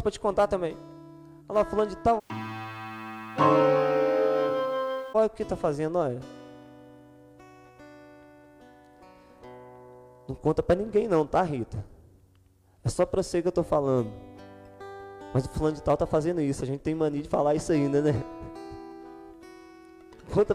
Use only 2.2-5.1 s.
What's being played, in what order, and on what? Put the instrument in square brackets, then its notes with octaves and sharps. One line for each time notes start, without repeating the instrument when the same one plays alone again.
[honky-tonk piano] A2
[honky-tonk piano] D3 C#4 D#4 [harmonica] C4 [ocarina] A4 [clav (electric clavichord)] C5 C#5 A#5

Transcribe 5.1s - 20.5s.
olha o que está fazendo, olha. Não conta para ninguém não, tá, Rita? É só para você que eu estou falando. Mas o fulano de tal tá fazendo isso, a gente tem mania de falar isso ainda, né? Conta